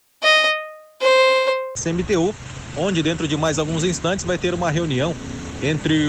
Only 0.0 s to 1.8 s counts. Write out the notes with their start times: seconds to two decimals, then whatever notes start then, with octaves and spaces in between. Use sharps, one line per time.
0.23 D#5
1.02 C5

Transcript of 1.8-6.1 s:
CMTU, onde dentro de mais alguns instantes vai ter uma reunião entre